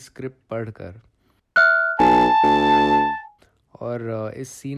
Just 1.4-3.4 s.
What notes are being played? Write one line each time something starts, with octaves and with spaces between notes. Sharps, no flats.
E5 F6 F#6
B1 G#5 A5
D2